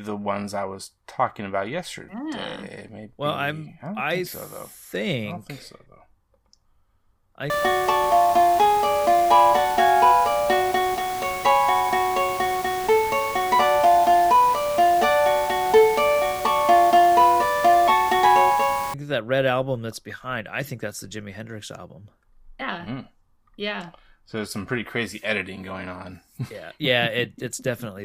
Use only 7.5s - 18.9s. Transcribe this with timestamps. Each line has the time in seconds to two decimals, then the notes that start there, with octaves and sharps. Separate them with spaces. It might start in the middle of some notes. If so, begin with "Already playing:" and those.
Already playing: D5
7.65 F#4
7.88 D5 A5 C#6
8.12 F4
8.35 F4
8.60 G#4
8.83 D5
9.07 F4
9.30 D5 G#5 B5
9.54 F#4 F#5 A5
9.78 F#4 F5 G#5
10.02 B4
10.26 D5
10.50 F#4
10.74 F#4
10.98 F#4
11.22 C#5
11.45 C#5 G#5 B5
11.68 F#4
11.93 F#4
12.16 C#5
12.40 F#4
12.64 F#4
12.88 A4
13.12 C#5
13.35 F#4
13.52 B5
13.59 D5 F#5 A5
13.83 F4
14.07 F4
14.31 B4
14.55 D5
14.78 F4
15.01 D5 F#5 A5
15.26 F#4
15.50 F#4
15.74 A4
15.97 D5
16.22 F#4
16.45 D5 A5 C#6
16.69 F4
16.93 F4
17.17 B4
17.40 D5
17.64 F4
17.88 F#4 A5 C#6
18.11 F#4
18.23 G#5 B5
18.36 C#5
18.59 C#5